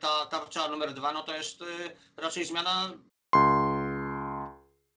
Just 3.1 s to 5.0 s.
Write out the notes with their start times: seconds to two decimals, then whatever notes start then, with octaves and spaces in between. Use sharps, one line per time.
3.33 C#2 C6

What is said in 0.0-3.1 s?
ta tarcza numer dwa, no to jest y, raczej zmiana